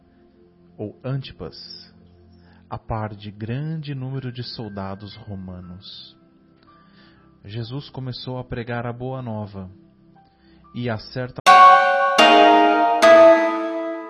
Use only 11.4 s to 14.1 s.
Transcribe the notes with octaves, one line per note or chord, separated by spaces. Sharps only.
C#5 F#5 G5
D#4 G#4 A#4 F5
E4 A4 D#6